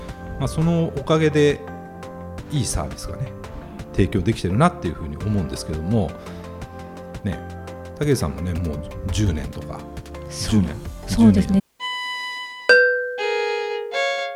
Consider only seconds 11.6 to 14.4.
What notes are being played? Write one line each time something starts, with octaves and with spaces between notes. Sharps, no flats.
B5
B4 G6
G#4 A#4
C#5 F5